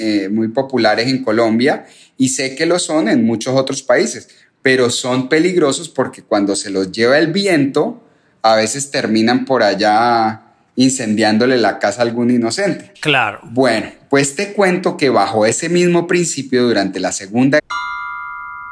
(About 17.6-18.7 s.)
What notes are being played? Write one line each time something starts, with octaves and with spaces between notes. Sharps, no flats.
B5 D6 D#6 F6 C7